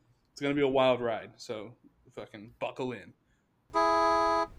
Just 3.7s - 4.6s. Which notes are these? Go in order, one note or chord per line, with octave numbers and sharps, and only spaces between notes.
E4 G#4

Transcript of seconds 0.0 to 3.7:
It's gonna be a wild ride, so fucking buckle in.